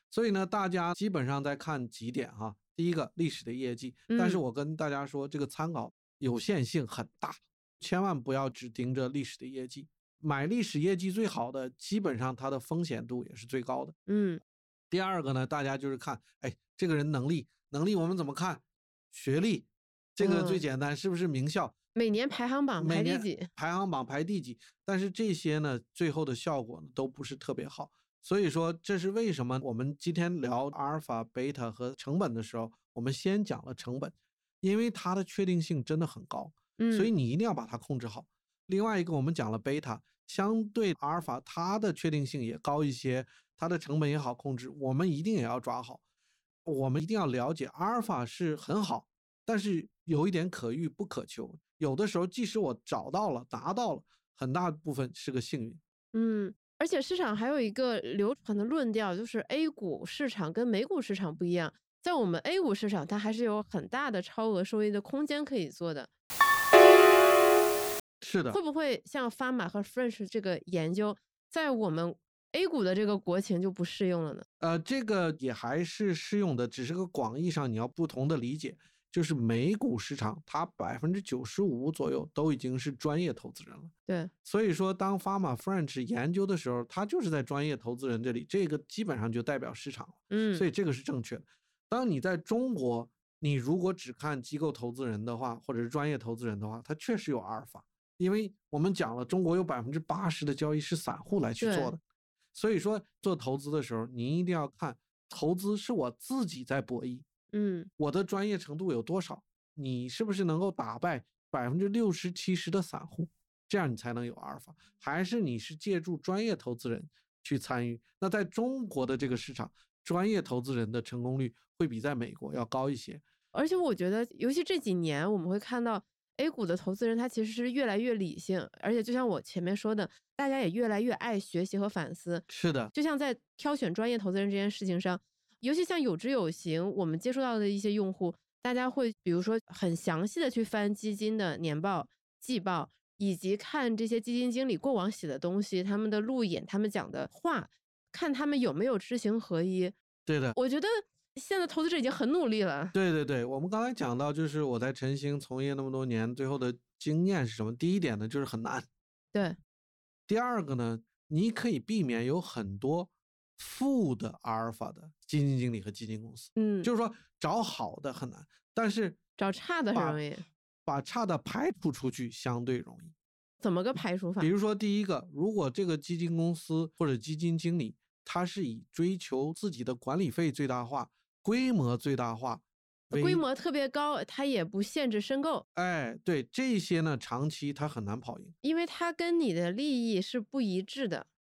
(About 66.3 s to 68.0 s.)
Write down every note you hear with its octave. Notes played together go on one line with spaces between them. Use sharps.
C#6 A6
F4 F#4 G#4 D5 E5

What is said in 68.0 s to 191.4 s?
是的，会不会像 f a m a 和 French 这个研究，在我们 A 股的这个国情就不适用了呢？呃，这个也还是适用的，只是个广义上你要不同的理解。就是美股市场，它百分之九十五左右都已经是专业投资人了。对，所以说当 Pharma French 研究的时候，他就是在专业投资人这里，这个基本上就代表市场了。嗯，所以这个是正确的。当你在中国，你如果只看机构投资人的话，或者是专业投资人的话，它确实有阿尔法，因为我们讲了，中国有百分之八十的交易是散户来去做的。所以说做投资的时候，您一定要看投资是我自己在博弈。嗯，我的专业程度有多少？你是不是能够打败百分之六十、七十的散户？这样你才能有阿尔法。还是你是借助专业投资人去参与？那在中国的这个市场，专业投资人的成功率会比在美国要高一些。而且我觉得，尤其这几年，我们会看到 A 股的投资人他其实是越来越理性，而且就像我前面说的，大家也越来越爱学习和反思。是的，就像在挑选专业投资人这件事情上。尤其像有知有行，我们接触到的一些用户，大家会比如说很详细的去翻基金的年报、季报，以及看这些基金经理过往写的东西，他们的路演，他们讲的话，看他们有没有知行合一。对的，我觉得现在投资者已经很努力了。对对对，我们刚才讲到，就是我在晨星从业那么多年，最后的经验是什么？第一点呢，就是很难。对。第二个呢，你可以避免有很多。负的阿尔法的基金经理和基金公司，嗯，就是说找好的很难，但是找差的很容易，把差的排除出去相对容易。怎么个排除法？比如说，第一个，如果这个基金公司或者基金经理，他是以追求自己的管理费最大化、规模最大化，规模特别高，它也不限制申购。哎，对这些呢，长期它很难跑赢，因为它跟你的利益是不一致的。